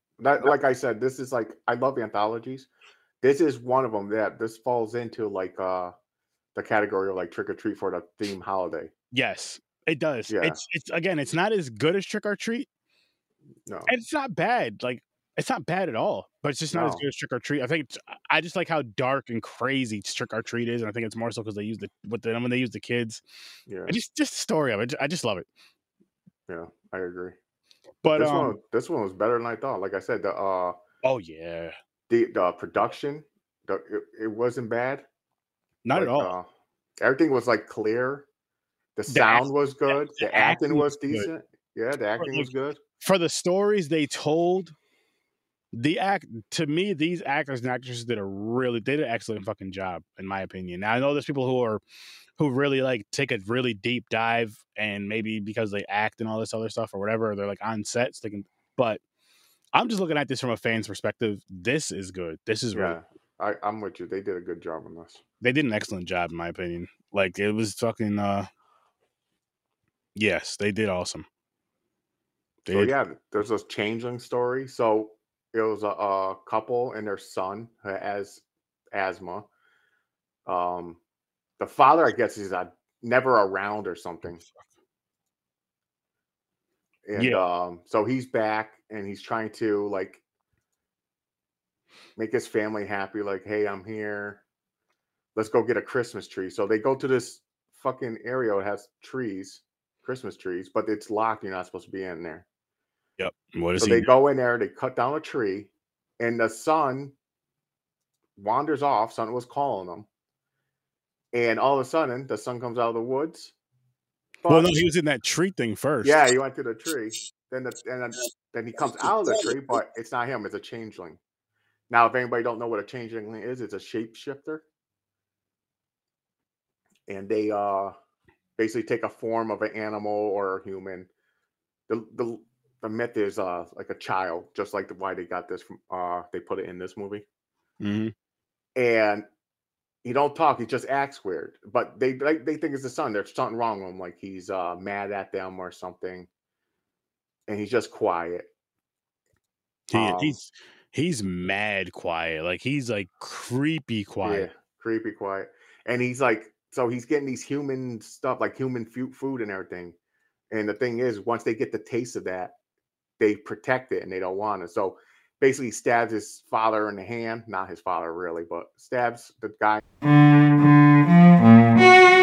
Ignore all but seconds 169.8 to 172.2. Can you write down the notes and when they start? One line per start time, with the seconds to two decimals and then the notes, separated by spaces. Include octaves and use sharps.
170.04 D3
170.60 D3
171.06 F3
171.42 A#2
171.79 F#4